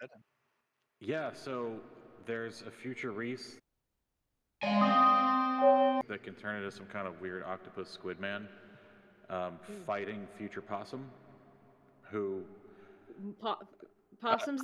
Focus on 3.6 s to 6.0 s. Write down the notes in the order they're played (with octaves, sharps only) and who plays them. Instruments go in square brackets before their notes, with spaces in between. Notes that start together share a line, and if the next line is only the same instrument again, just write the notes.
[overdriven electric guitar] G#3 G#5 [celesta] D5 F5
[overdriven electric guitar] C4 [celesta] D#6
[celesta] C#5 G5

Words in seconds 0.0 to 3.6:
that down. yeah. So there's a future Reese